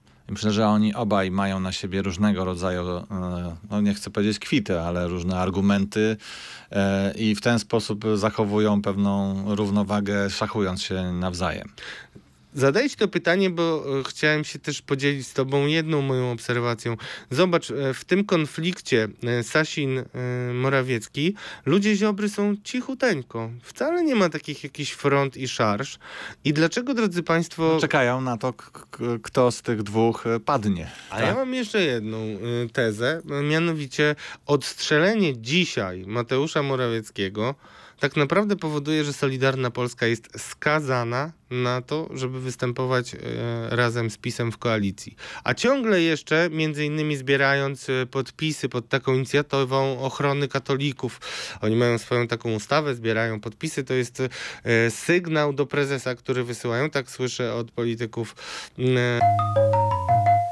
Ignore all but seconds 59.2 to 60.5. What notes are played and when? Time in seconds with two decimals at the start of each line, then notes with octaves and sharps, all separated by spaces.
59.21 G#2 F5
59.39 D#6
59.56 G#2 C#5
59.73 A#5
59.91 F#2 B5
60.09 A#2 F5
60.15 G#2
60.26 F5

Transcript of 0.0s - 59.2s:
Myślę, że oni obaj mają na siebie różnego rodzaju, no nie chcę powiedzieć kwity, ale różne argumenty i w ten sposób zachowują pewną równowagę, szachując się nawzajem. Zadaję ci to pytanie, bo e, chciałem się też podzielić z tobą jedną moją obserwacją. Zobacz, e, w tym konflikcie e, Sasin-Morawiecki ludzie Ziobry są cichuteńko. Wcale nie ma takich jakichś front i szarż. I dlaczego, drodzy państwo... No, czekają na to, kto z tych dwóch padnie. A tak? ja mam jeszcze jedną tezę, mianowicie odstrzelenie dzisiaj Mateusza Morawieckiego tak naprawdę powoduje, że Solidarna Polska jest skazana na to, żeby występować e, razem z PiSem w koalicji. A ciągle jeszcze, między innymi zbierając e, podpisy pod taką inicjatywą ochrony katolików, oni mają swoją taką ustawę, zbierają podpisy, to jest e, sygnał do prezesa, który wysyłają, tak słyszę od polityków